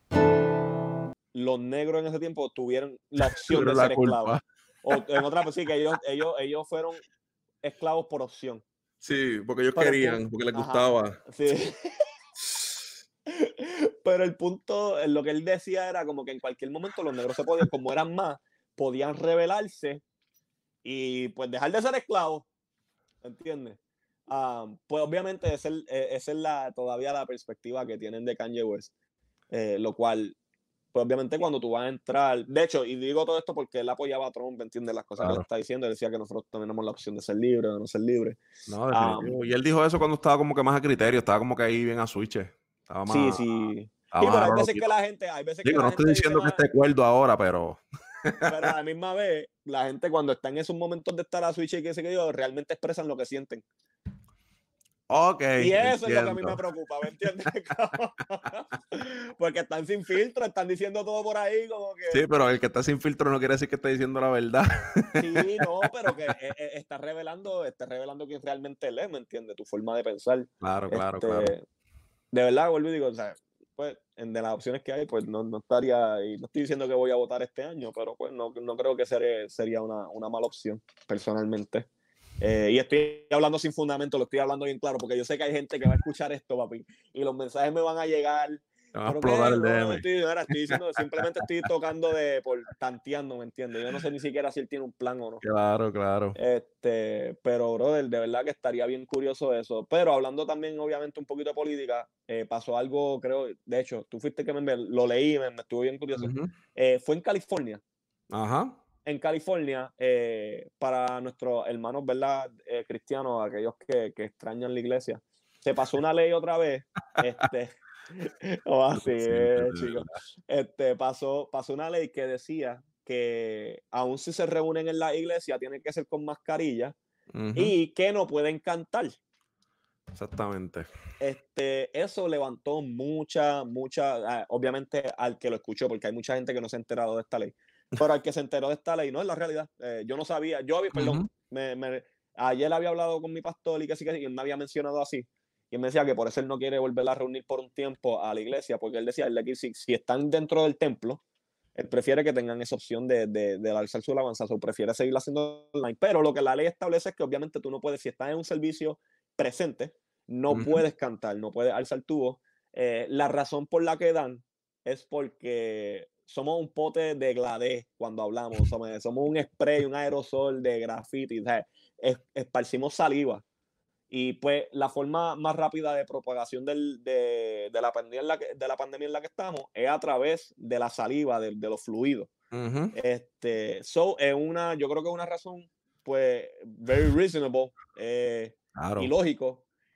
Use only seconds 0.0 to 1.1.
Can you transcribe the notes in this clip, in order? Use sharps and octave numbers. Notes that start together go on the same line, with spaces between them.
C3 E3 B3 D4 A4